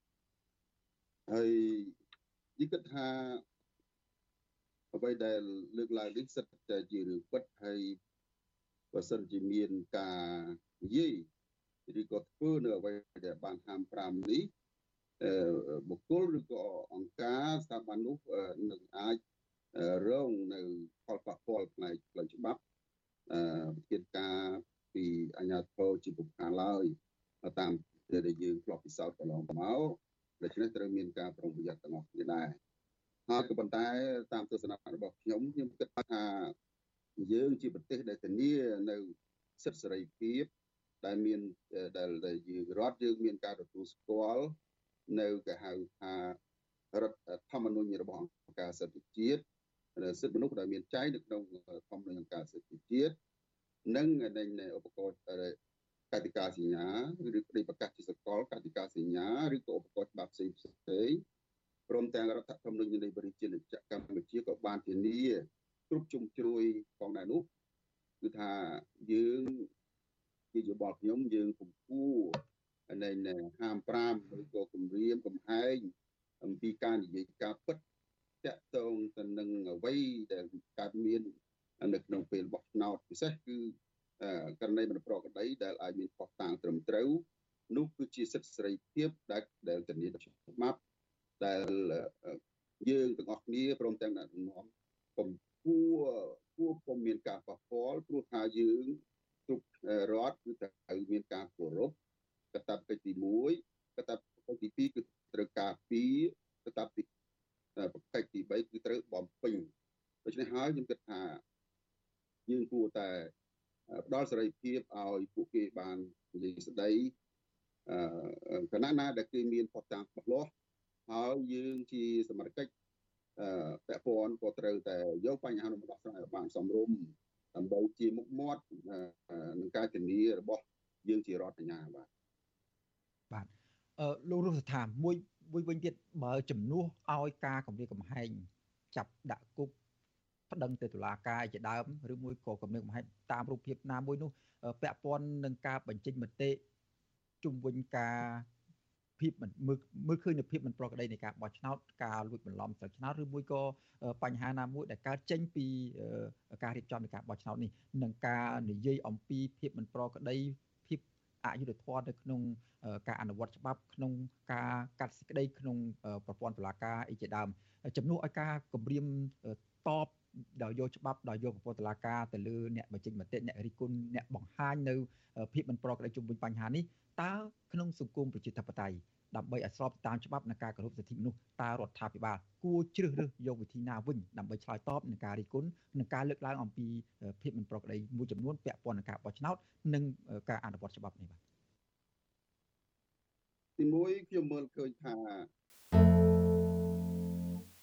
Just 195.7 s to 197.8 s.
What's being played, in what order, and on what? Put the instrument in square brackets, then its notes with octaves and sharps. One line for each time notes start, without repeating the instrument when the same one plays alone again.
[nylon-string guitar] F2 A3